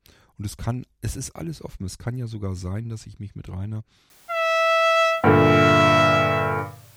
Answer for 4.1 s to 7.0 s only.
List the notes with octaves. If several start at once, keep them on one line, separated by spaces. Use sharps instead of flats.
E5
G2 A#2 D3 E5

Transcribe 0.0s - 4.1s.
Und es kann, es ist alles offen. Es kann ja sogar sein, dass ich mich mit Rainer